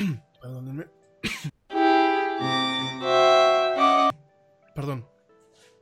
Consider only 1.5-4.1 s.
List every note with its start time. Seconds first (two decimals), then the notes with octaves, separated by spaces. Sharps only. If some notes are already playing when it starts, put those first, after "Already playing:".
1.73 E4 G4 G#4
2.42 C3 D6 A#6
3.03 F#4 C5 E5 G5
3.76 C#4 D#5 F#5 D6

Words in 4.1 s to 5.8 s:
Perdón